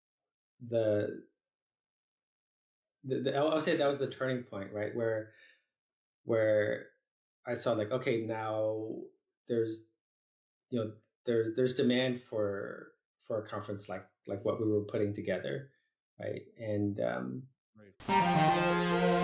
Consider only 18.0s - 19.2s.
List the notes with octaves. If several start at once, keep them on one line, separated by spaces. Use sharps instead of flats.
G3 A#5
F3 G5
D#3 G5
F3
C5
G#4
A#4